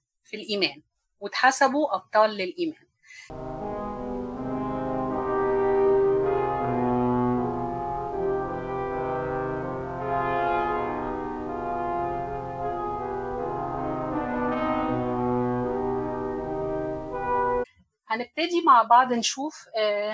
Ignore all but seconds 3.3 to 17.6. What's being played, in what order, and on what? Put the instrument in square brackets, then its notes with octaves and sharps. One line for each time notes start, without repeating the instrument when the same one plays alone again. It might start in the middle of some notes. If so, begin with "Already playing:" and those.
Already playing: [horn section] C3 D#3
B2 G#3
G3 B3
C3 D#3 G#3 C4
B2 D#4 G4
C3 D#3
F4 G#4
B2
C3 F3 F4 G#4
C3 F3 D#4 G4
G4 B4
C3 D#3
C3 F3
F4 G#4
B2
D#4 G4
B2
F4 G#4
C3 F3
F4 G#4
B2 F4 G#4
G4 B4
C3 D#3 F4 G#4
C4 D#4
B2 B3 D4
C4 D#4
B2
B2 D#4 G4
D#4 G4
C3 D#3 D#4 G4
B2 G4 B4